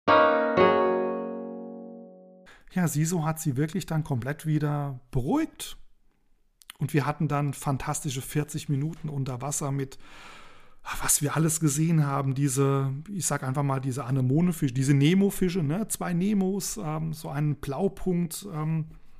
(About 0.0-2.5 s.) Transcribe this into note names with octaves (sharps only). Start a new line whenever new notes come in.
A#3 C#4 D#4 B4
F#3 G#4